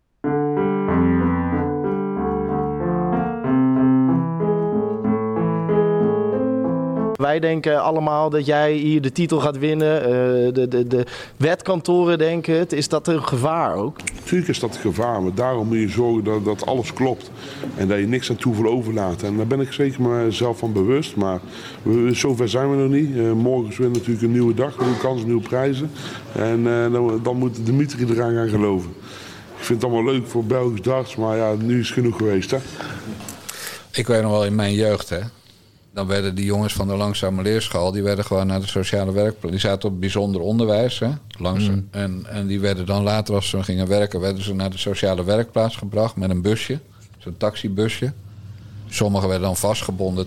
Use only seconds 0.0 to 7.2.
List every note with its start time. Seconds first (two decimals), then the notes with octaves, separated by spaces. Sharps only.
0.24 D3
0.57 G3
0.88 F2
1.20 B3
1.52 D3
1.84 G3
2.16 D2
2.49 D2
2.80 F3
3.12 A#3
3.44 C3
3.76 C3
4.08 E3
4.40 G#3
4.72 A2
5.04 A2
5.36 E3
5.69 G#3
6.00 A2
6.33 C4
6.64 E3
6.96 A3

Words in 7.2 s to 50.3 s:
Wij denken allemaal dat jij hier de titel gaat winnen. Eh, de, de, de wetkantoren denken het. Is dat een gevaar ook? Natuurlijk is dat een gevaar, maar daarom moet je zorgen dat, dat alles klopt. En dat je niks aan toeval overlaat. En daar ben ik zeker mezelf van bewust. Maar we, zover zijn we nog niet. Eh, morgen is weer natuurlijk een nieuwe dag, nieuwe kansen, nieuwe prijzen. En eh, dan, dan moet Dimitri eraan gaan geloven. Ik vind het allemaal leuk voor Belgisch darts, maar ja, nu is het genoeg geweest. Hè? Ik weet nog wel in mijn jeugd, hè. Dan werden die jongens van de langzame leerschool... die werden gewoon naar de sociale werkplaats. Die zaten op bijzonder onderwijs, hè. Langs, Mm. en, en die werden dan later, als ze gingen werken... werden ze naar de sociale werkplaats gebracht met een busje. Zo'n taxibusje. Sommigen werden dan vastgebonden...